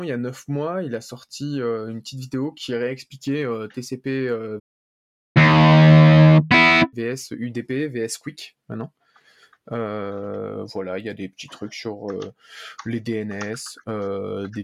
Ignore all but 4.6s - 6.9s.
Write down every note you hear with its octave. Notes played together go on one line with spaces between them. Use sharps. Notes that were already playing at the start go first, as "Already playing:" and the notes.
D#2
B3 E4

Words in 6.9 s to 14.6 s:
VS UDP, VS Quick maintenant. voilà, il y a des petits trucs sur les DNS, des